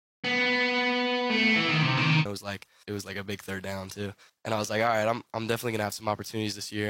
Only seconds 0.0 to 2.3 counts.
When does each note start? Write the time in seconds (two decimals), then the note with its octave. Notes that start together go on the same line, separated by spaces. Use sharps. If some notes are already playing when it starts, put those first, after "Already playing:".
0.24 B3
1.30 A3
1.56 E3
1.69 D#3
1.82 C3
1.97 D#3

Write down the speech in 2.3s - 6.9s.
it was like it was like a big third down too. And I was like, all right, I'm I'm definitely gonna have some opportunities this year,